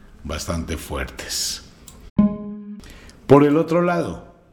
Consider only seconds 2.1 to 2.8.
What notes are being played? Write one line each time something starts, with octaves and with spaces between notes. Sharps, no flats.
G#3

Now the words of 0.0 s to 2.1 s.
bastante fuertes.